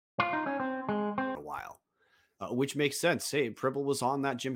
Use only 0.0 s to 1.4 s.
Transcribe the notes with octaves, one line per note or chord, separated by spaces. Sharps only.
F4
D#4
C#4
C4
G#3
C4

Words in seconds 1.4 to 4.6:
a while, uh, which makes sense. Hey, Pribble was on that Jim